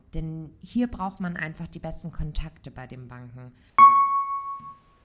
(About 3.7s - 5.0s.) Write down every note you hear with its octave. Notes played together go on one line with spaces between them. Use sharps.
C#6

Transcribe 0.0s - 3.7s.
Denn hier braucht man einfach die besten Kontakte bei den Banken.